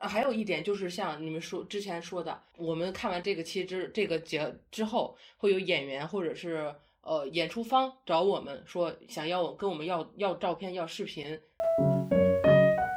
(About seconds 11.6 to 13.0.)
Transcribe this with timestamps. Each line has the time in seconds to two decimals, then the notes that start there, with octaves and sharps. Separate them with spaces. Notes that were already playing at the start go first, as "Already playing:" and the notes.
Already playing: E5
11.78 C#3 F#3
12.11 F#2 C#5
12.44 C#3 F#3 D#5
12.78 F#5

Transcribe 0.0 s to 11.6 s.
啊，还有一点就是像你们说之前说的，我们看完这个期之这个节之后，会有演员或者是呃演出方找我们说想要跟我们要要照片要视频，